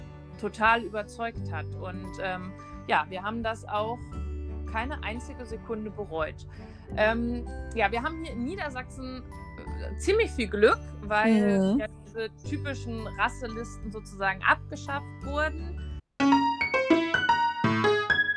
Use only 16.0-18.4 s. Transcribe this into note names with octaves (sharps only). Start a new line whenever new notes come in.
C#4
A#5
C#7
C5
E4
F#6
A#5
A2
G#4
G#6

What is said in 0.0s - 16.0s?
total überzeugt hat. Und ähm, ja, wir haben das auch keine einzige Sekunde bereut. Ähm, ja, wir haben hier in Niedersachsen äh, ziemlich viel Glück, weil mhm. ja, diese typischen Rasselisten sozusagen abgeschafft wurden.